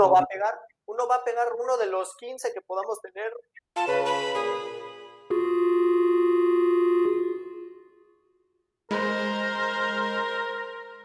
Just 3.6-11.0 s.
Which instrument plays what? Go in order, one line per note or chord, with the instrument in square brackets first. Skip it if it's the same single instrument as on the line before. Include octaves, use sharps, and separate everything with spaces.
[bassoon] F4 [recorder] A5
[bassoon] C#3 [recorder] B4
[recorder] B5
[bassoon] A#2 [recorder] G#4
[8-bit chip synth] F4 F#4 G#4
[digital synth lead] G#3 [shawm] A#4 [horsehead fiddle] C5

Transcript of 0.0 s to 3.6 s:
Uno va a pegar, uno va a pegar uno de los 15 que podamos tener.